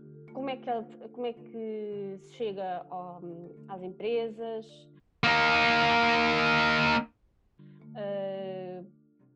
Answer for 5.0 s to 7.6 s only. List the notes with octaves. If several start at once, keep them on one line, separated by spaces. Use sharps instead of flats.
A#3 D#4